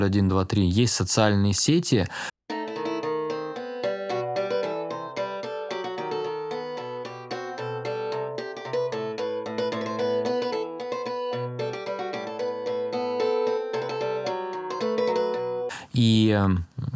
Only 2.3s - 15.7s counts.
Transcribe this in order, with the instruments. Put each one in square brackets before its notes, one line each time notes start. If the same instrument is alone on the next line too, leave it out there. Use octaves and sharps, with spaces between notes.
[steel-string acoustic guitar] A3 D#4
E4
D#3
E4
D#3
C4
B3
G3
B2 F#4
G3 G4
B4
E3 A4
C3 C5
G3 B4
G3 A4
F#3 G4
F#4
D#3 G4
A4
D#3
B3
B2 A4
B2 G4
C4 F#4
B2 A4
G3 A4
C3
C3 G4
G4
C3
B4
A2 A4
A2 B4
A2
B4
A2 C5
B4
C5
B3 B4
B3 B4
B4
E3 A4
B3
C5
B3 B4
B2
G3 A4
G4
G3 B4
F#4
A2 G4
A4
B3 B4
A2 B4
B3 A4
C4 A4
C4
C3 A4
B4
A4
G3
F#3
D#3
C5
A3 B4
B4
F#3
B4
B2